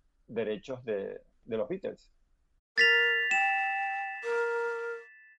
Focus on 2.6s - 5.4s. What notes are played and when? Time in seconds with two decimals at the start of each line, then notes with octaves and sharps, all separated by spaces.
2.78 A#4 A6 B6 F7
3.31 G5 E7
4.24 A#4